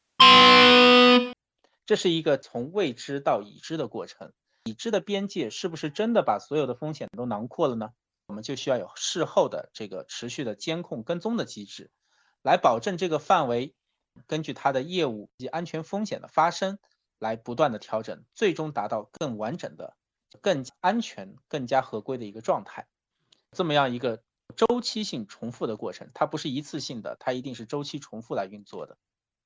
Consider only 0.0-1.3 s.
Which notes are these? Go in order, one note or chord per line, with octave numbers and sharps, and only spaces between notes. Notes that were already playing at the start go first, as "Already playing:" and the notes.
B3 C6